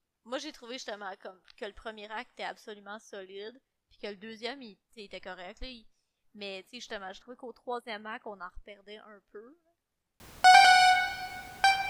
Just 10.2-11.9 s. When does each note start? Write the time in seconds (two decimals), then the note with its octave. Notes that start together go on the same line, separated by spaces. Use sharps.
10.44 F#5
10.54 G5
10.65 F#5
11.64 G5